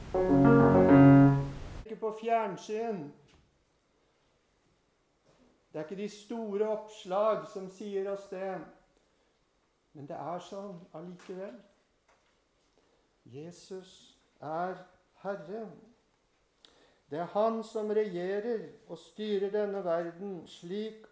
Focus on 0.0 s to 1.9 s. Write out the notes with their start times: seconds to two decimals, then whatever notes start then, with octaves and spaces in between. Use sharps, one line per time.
0.14 F#3
0.29 C#3
0.45 A#3
0.60 F#2
0.74 F#3
0.89 C#3